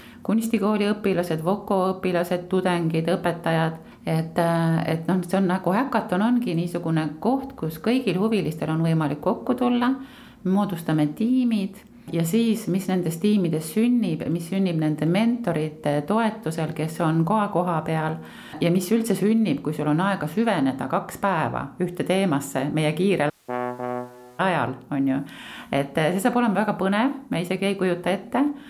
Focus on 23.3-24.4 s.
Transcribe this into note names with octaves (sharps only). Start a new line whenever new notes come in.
B2
B2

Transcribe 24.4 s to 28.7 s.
ajal, on ju. et see saab olema väga põnev, me isegi ei kujuta ette,